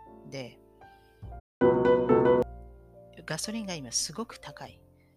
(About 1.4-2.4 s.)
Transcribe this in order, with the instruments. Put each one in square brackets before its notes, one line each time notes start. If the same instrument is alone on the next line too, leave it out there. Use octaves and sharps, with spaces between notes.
[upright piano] C#2 B2 F#3 B4
B4
C#2 B2 F#3 A4
B4